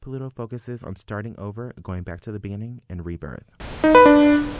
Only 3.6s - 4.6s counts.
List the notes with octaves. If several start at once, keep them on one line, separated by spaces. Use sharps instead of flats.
D#4
B4
D4